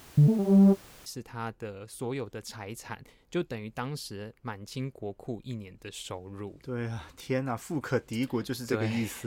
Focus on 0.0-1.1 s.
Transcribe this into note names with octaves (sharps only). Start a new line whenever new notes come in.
D3
A3
G3